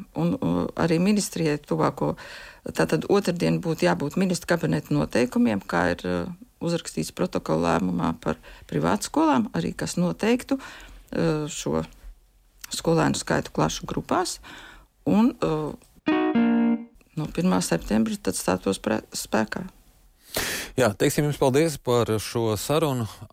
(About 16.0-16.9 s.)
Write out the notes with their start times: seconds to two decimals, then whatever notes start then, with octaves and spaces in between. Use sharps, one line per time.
16.08 D#4 F#4
16.35 A#3 D4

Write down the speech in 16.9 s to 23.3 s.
no 1. septembra tad stātos spēkā. Jā, teiksim jums paldies par šo sarunu.